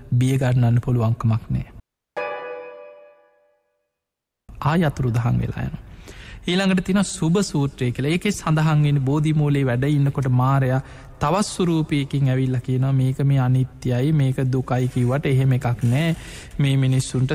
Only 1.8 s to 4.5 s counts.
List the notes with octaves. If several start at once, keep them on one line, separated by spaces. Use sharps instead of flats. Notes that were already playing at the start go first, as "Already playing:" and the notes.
B4 D5 G#5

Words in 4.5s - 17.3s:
ආයතුරු දහන් වෙලා යන. ඊළඟට තින සුභ සූත්‍රය කළ ඒක සඳහන්ගෙන බෝධිමූලේ වැඩ ඉන්නකොට මාරයා තවත් සුරූපයකින් ඇවිල්ල කියන මේක මේ අනිත්‍යයි මේක දුකයිකිවට එහෙම එකක් නෑ මේ මිනිස්සුන්ට